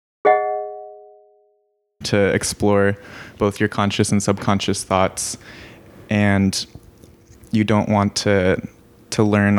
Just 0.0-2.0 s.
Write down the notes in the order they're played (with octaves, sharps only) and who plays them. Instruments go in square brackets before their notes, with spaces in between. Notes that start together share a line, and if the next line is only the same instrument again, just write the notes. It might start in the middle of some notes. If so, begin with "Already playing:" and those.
[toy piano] G#4 C5 D#5 F#5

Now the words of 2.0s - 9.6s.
to explore both your conscious and subconscious thoughts and you don't want to to learn